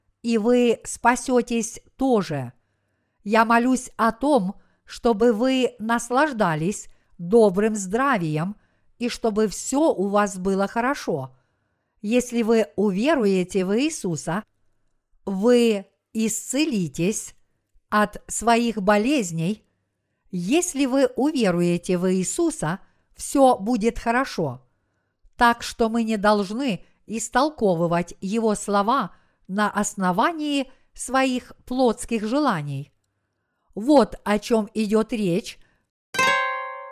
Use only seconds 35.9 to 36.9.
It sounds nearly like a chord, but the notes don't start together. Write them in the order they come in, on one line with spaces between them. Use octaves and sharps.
G5 C5 A#5 C#5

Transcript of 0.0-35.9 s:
и вы спасетесь тоже. Я молюсь о том, чтобы вы наслаждались добрым здравием и чтобы все у вас было хорошо. Если вы уверуете в Иисуса, вы исцелитесь от своих болезней. Если вы уверуете в Иисуса, все будет хорошо. Так что мы не должны истолковывать Его слова на основании своих плотских желаний. Вот о чем идет речь